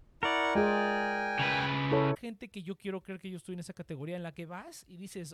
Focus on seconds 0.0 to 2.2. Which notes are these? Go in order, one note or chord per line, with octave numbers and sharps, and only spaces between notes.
E4 A#4 D5 F#5 C#6
G#3 F4 G#4 G5 G#5
C#3 B4
E4 A4 C#5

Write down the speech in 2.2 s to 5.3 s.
gente que yo quiero creer que yo estoy en esa categoría en la que vas y dices,